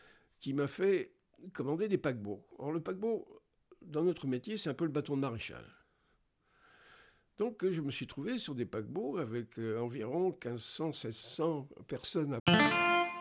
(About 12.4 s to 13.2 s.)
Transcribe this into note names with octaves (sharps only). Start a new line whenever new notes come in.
F3
A3
D4
A3
F4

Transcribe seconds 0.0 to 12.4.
qui m'a fait commander des paquebots. Or, le paquebot, dans notre métier, c'est un peu le bâton de maréchal. Donc je me suis trouvé sur des paquebots avec euh, environ 1500, 1600 personnes à